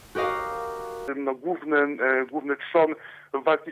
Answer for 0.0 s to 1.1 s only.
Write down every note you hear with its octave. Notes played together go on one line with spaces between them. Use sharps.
F#4 G4 A#4 D#5 F5